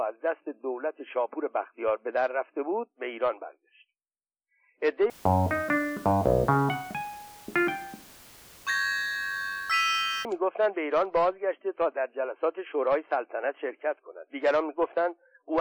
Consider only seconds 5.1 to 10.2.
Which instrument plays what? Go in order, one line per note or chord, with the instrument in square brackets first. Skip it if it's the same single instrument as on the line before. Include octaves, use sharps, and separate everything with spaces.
[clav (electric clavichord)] F#2
D#4
D4
G2
B1
C#3
F#5
G#5
F4
G5
[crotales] C#6 G6 G#6 A#6
E6 B6 D#7 F7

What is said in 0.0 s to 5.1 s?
از دست دولت شاپور بختیار به در رفته بود به ایران برگشت. عدهای